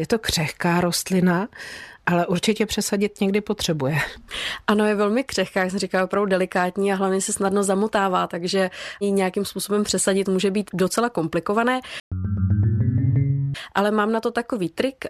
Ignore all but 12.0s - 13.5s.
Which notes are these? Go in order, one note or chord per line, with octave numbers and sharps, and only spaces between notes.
F#2
G#2
F#2
G#2
A#2
C3
C#3
C#3